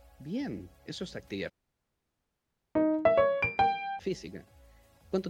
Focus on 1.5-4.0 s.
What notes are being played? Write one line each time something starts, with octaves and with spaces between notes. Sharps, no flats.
D#4
E5
C#5
D7
G5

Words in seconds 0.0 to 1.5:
Bien, eso es actividad